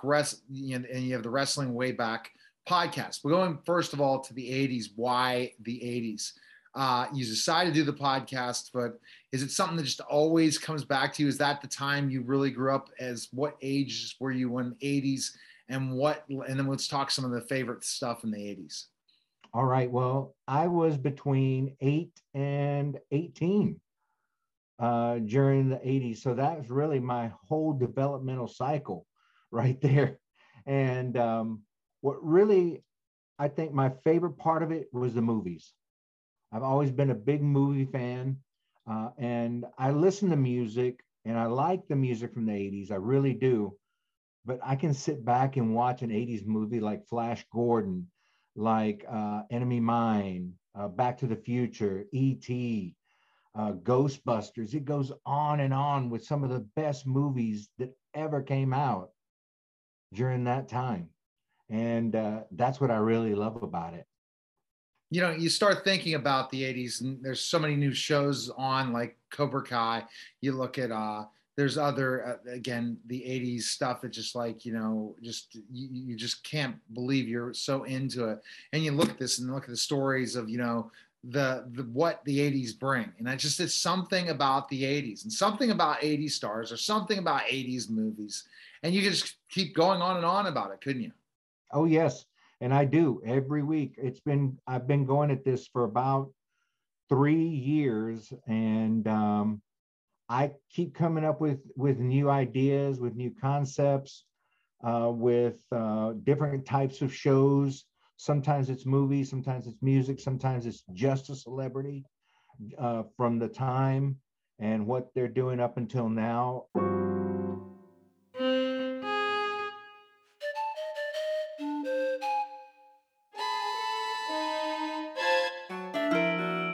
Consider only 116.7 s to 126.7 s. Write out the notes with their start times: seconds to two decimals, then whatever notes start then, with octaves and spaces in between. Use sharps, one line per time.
116.75 G2 F3 G3 C4 F#4 C#6
118.36 C4
119.04 G#4
120.41 D5
120.55 A5
120.76 D#5
120.95 D5
121.14 D#5
121.59 D4
121.84 C5
122.21 G#5
123.36 G#4 A5 B5
123.76 A4
124.29 D#4
125.16 F4 C5 A5 B5 G#6
125.70 F#3 A5
125.94 A3 D4 E5
126.11 F3 E4 A#4 E6 F6 D7
126.39 A#3 D4 F#4